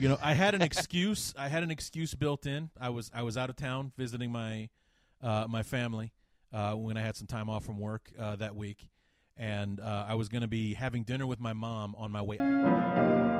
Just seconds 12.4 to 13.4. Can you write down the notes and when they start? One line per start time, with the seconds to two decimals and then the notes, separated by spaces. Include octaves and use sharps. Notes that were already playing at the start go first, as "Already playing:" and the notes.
Already playing: C#4 F5
12.63 F#1 F#2 F3 B3
12.96 D#2 D#3 A#3 D#4 F5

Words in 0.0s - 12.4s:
You know, I had an excuse. I had an excuse built in. I was I was out of town visiting my uh, my family uh, when I had some time off from work uh, that week, and uh, I was going to be having dinner with my mom on my way